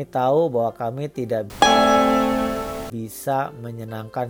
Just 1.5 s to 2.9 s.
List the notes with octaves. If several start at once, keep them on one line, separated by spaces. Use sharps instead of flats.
G3 A3 C4 G#5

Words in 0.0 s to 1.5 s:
tahu bahwa kami tidak